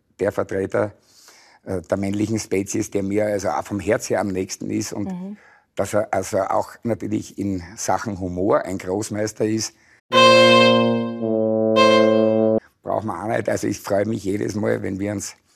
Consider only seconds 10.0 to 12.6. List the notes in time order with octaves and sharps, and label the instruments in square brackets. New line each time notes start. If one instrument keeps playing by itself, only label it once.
[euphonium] A#2 [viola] C5
[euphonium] A2
[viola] C5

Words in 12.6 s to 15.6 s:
brauchen wir auch nicht. Also ich freue mich jedes Mal, wenn wir uns,